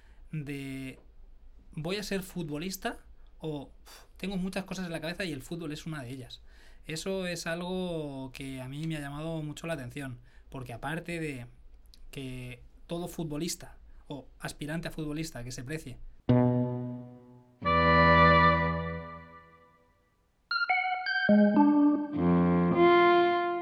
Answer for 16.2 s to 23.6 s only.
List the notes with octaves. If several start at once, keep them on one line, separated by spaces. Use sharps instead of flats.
B2
E2 B4 D5
F6
F#5
G6
G#3
D4
F2
F4